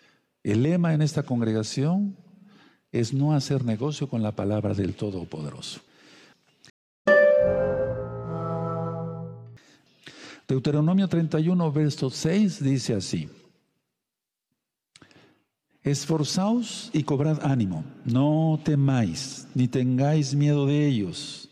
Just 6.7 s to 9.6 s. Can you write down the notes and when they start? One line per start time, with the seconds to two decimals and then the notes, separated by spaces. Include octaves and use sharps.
7.07 C5 D5
7.40 F#1 E2
7.82 A#1
8.24 E3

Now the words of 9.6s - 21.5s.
Deuteronomio 31, verso 6 dice así. Esforzaos y cobrad ánimo, no temáis, ni tengáis miedo de ellos.